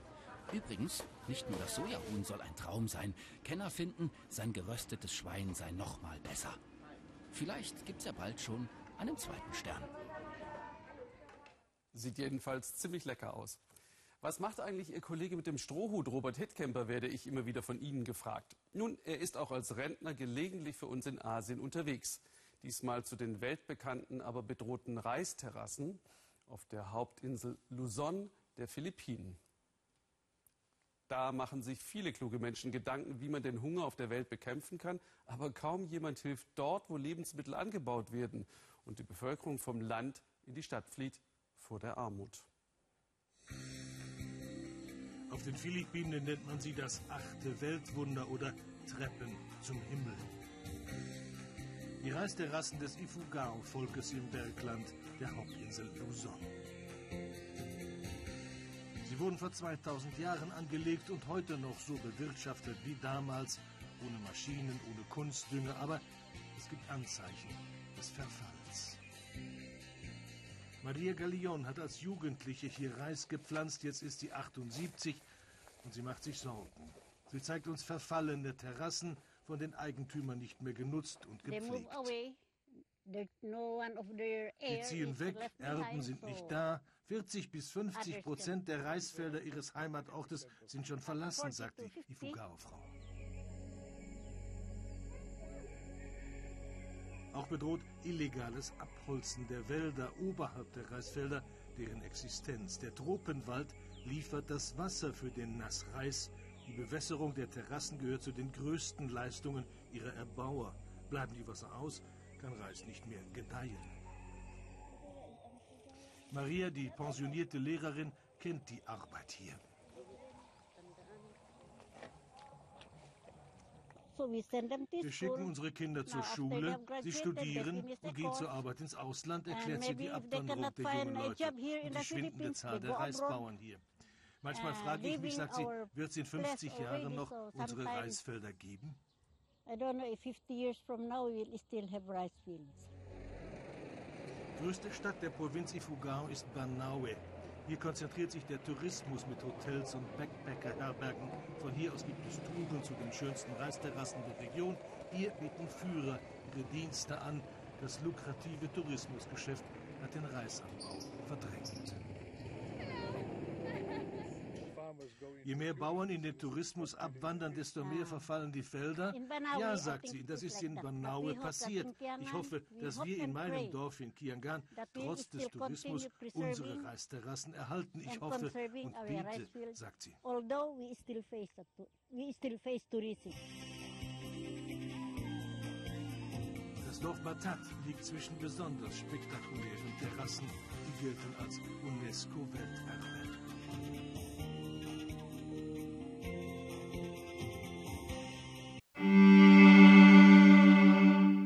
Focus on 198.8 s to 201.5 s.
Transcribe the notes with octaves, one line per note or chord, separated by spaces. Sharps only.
G3 D4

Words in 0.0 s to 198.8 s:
Übrigens, nicht nur das Sojahuhn soll ein Traum sein. Kenner finden, sein geröstetes Schwein sei noch mal besser. Vielleicht gibt's ja bald schon einen zweiten Stern. Sieht jedenfalls ziemlich lecker aus. Was macht eigentlich Ihr Kollege mit dem Strohhut, Robert Hittkämper, werde ich immer wieder von Ihnen gefragt. Nun, er ist auch als Rentner gelegentlich für uns in Asien unterwegs. Diesmal zu den weltbekannten, aber bedrohten Reisterrassen auf der Hauptinsel Luzon der Philippinen. Da machen sich viele kluge Menschen Gedanken, wie man den Hunger auf der Welt bekämpfen kann. Aber kaum jemand hilft dort, wo Lebensmittel angebaut werden und die Bevölkerung vom Land in die Stadt flieht vor der Armut. Auf den Philippinen nennt man sie das achte Weltwunder oder Treppen zum Himmel. Die Reisterrassen des Ifugao-Volkes im Bergland der Hauptinsel Luzon. Sie wurden vor 2000 Jahren angelegt und heute noch so bewirtschaftet wie damals, ohne Maschinen, ohne Kunstdünger, aber es gibt Anzeichen des Verfalls. Maria Gallion hat als Jugendliche hier Reis gepflanzt, jetzt ist sie 78 und sie macht sich Sorgen. Sie zeigt uns verfallene Terrassen, von den Eigentümern nicht mehr genutzt und gepflegt. Sie ziehen weg, Erben sind nicht da. 40 bis 50 Prozent der Reisfelder ihres Heimatortes sind schon verlassen, sagt die Ifugao-Frau. Auch bedroht illegales Abholzen der Wälder oberhalb der Reisfelder deren Existenz. Der Tropenwald liefert das Wasser für den Nassreis. Die Bewässerung der Terrassen gehört zu den größten Leistungen ihrer Erbauer. Bleiben die Wasser aus, kann Reis nicht mehr gedeihen. Maria, die pensionierte Lehrerin, kennt die Arbeit hier. Wir schicken unsere Kinder zur Schule, sie studieren und gehen zur Arbeit ins Ausland, erklärt sie die Abwanderung der jungen Leute und die schwindende Zahl der Reisbauern hier. Manchmal frage ich mich, sagt sie, wird es in 50 Jahren noch unsere Reisfelder geben? I don't know if 50 years from now we will still have rice fields. Größte Stadt der Provinz Ifugao ist Banaue. Hier konzentriert sich der Tourismus mit Hotels und Backpacker-Herbergen. Von hier aus gibt es Touren zu den schönsten Reisterrassen der Region. Hier bieten Führer ihre Dienste an. Das lukrative Tourismusgeschäft hat den Reisanbau verdrängt. Je mehr Bauern in den Tourismus abwandern, desto mehr verfallen die Felder. Ja, sagt sie, das ist in Banaue passiert. Ich hoffe, dass wir in meinem Dorf in Kiangan trotz des Tourismus unsere Reisterrassen erhalten. Ich hoffe und bete, sagt sie. Das Dorf Batat liegt zwischen besonders spektakulären Terrassen, die gelten als UNESCO-Welterbe.